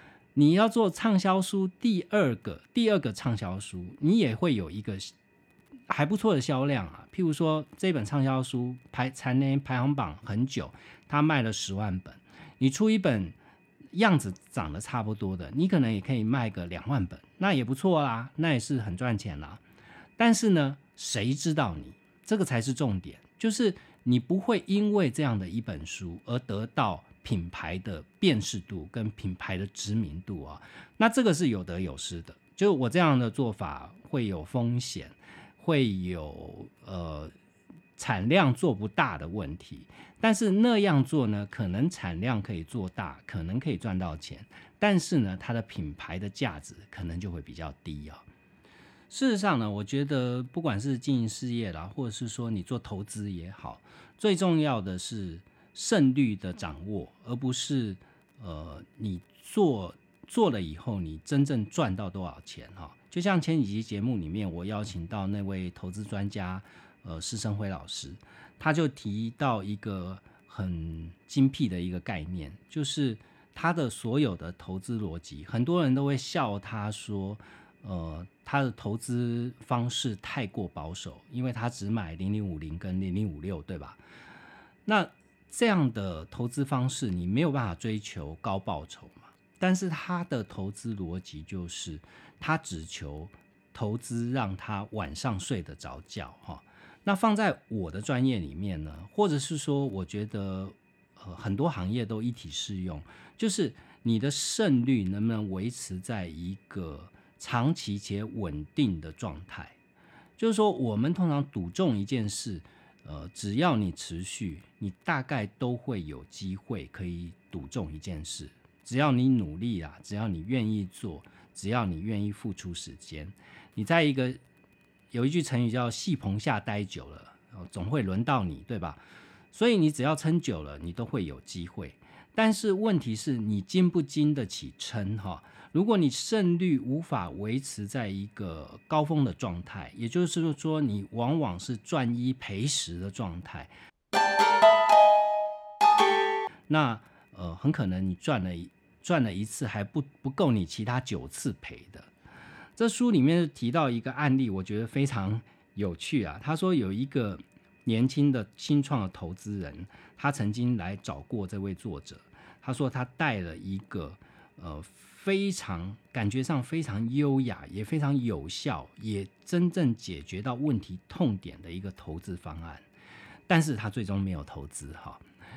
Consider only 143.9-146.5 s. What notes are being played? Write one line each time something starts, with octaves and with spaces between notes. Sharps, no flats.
D5 G5 A5
A4 A#4 D5 A5
E5 A5 B5 D#6
D#5 G#5
G#5 A5 D#6
G4 A4 G5 C#6